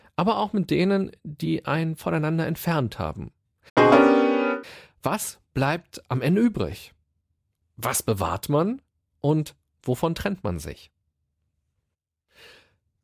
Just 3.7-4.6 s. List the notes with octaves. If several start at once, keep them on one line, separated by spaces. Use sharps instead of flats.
B2 D3 C4 G#4 C5 D#5
B3 C#4 D4 G4 A#4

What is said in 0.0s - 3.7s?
Aber auch mit denen, die einen voneinander entfernt haben?